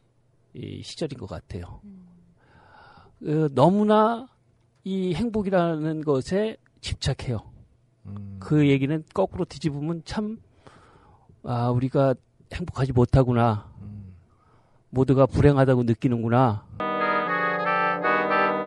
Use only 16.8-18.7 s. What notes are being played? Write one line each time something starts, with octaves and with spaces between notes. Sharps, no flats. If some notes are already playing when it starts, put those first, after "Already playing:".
Already playing: G2 D#3 G3 B3
G#4 A#4
G2 D3 F3 F#4 G#4
G#4
G4 A4
G2 D#3 G3 B3 F#4 G#4
G4 A4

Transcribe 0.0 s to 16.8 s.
이 시절인 것 같아요. 어, 너무나 이 행복이라는 것에 집착해요. 그 얘기는 거꾸로 뒤집으면 참, 아, 우리가 행복하지 못하구나. 모두가 불행하다고 느끼는구나.